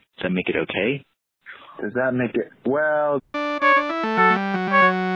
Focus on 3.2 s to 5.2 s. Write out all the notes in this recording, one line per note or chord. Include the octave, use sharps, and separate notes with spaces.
D4
D4 C#5
D4
E4
A3
F#3 A4
A3
G3
F#3
G3 C#5
F#3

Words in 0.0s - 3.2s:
Does that make it okay? Does that make it well?